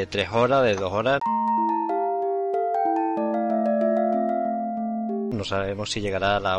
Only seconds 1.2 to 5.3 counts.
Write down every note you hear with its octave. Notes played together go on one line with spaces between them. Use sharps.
A#5
A3 C6
A#5
E4
A5
G4 F5
G4
A4 F5
G5
E4
A5
A3 D5
F5
A3 E5
D5
F4 E5
F5
C4 E5
F5
A3
A3
G4